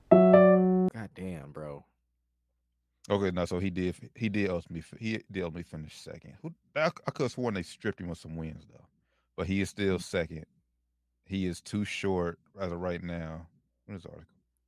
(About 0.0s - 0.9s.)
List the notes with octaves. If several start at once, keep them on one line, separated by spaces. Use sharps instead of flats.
F#3 E5
D5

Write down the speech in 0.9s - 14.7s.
God damn, bro. Okay, no, so he did he did ultimately fi- he did ultimately finish second. Who I, I could have sworn they stripped him of some wins though, but he is still second. He is too short as of right now. What is the article?